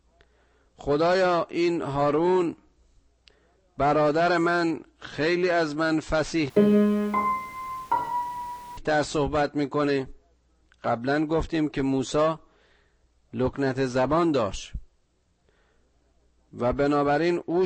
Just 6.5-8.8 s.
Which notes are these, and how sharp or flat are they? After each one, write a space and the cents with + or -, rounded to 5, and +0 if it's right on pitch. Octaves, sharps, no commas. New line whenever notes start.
G#3 +0
C6 -20
B5 -30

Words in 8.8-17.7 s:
تر صحبت می‌کنه. قبلا گفتیم که موسی لکنت زبان داشت. و بنابراین او